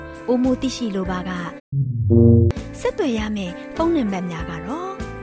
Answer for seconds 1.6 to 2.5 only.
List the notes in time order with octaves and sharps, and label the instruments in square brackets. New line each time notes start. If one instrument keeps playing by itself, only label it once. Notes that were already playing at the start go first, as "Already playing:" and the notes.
[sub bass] C#3
B2
A#2
G2
[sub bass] F#2 [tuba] A#2